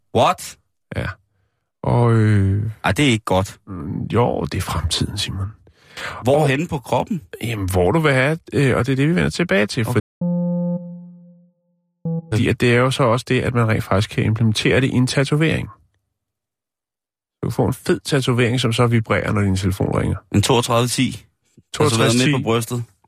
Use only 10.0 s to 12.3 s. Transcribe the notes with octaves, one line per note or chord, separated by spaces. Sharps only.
F3
E3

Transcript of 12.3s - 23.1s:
fordi at det er jo så også det, at man rent faktisk kan implementere det i en tatovering. Du kan få en fed tatovering, som så vibrerer, når din telefon ringer. En 3210. 62 midt på brystet.